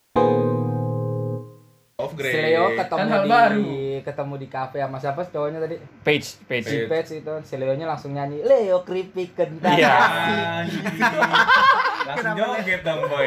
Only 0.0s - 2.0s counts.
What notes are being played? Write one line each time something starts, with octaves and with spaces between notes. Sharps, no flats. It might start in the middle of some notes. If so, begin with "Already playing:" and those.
A#2 D#3 A#3 B3 G#4 C5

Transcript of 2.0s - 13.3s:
Leo ketemu Kan di baru. ketemu di kafe sama siapa sih cowoknya tadi? Page, page. Si Pets itu, si Leonya langsung nyanyi Leo keripik kentang. Iya. Anjing. Langsung joget dong boy.